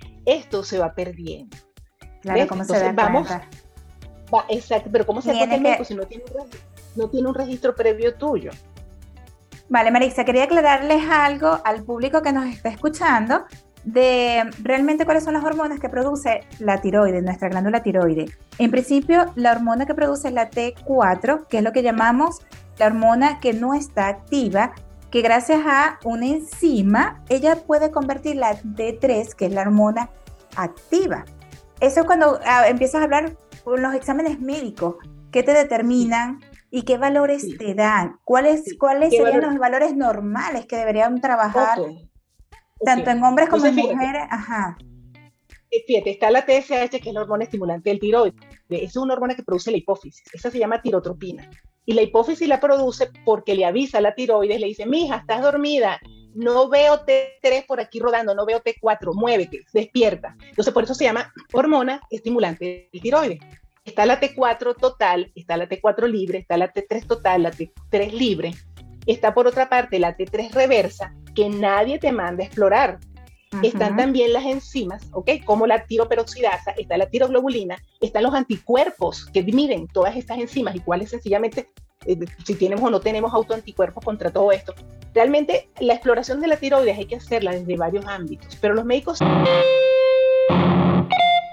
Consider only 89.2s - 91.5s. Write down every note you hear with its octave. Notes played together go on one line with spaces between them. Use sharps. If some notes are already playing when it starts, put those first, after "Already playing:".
Already playing: F2 D#3 F#3
C5
F#2 C#3 F3
F#5
F5